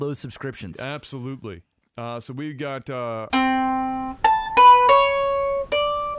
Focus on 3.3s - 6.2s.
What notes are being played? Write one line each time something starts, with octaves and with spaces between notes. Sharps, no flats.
C4
A5
B4
C#5
D5